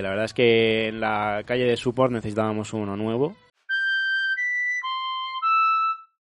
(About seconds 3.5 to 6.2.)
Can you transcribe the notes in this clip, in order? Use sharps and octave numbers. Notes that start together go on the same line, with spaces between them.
G6
B6
C6
E6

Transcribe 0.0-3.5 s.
La verdad es que en la calle de support necesitábamos uno nuevo